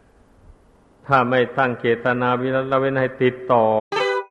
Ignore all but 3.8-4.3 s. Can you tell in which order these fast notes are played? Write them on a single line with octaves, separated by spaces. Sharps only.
G4 A4 B4